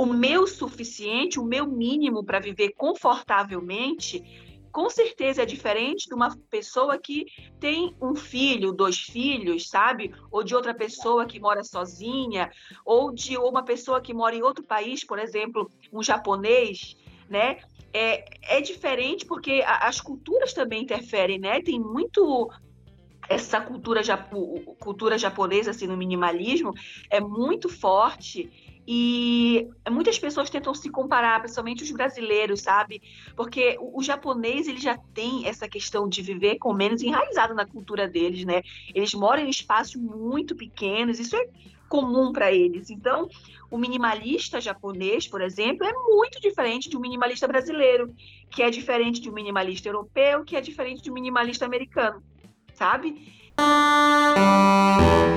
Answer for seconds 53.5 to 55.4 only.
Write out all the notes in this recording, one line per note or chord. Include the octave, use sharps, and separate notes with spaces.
D4
G3
E2